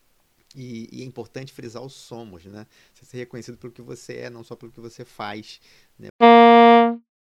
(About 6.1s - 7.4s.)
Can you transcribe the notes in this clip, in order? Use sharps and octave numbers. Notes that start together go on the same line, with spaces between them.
A#3